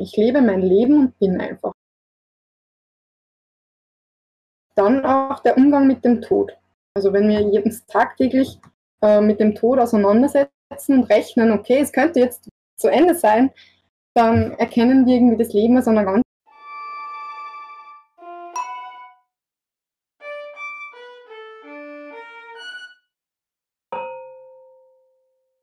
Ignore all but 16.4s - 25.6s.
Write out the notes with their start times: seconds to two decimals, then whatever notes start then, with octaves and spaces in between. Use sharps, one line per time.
16.53 A5 D6
18.19 F4
18.56 F#5 B5
20.21 D5
20.56 D6
20.93 B4
21.27 A4
21.65 D4
22.13 A#4
22.57 F#6
23.92 C5 A5 A#5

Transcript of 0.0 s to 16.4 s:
Ich lebe mein Leben und bin einfach. Dann auch der Umgang mit dem Tod. Also wenn wir jeden tagtäglich äh, mit dem Tod auseinandersetzen und rechnen, okay, es könnte jetzt zu Ende sein, dann erkennen wir irgendwie das Leben aus einer ganz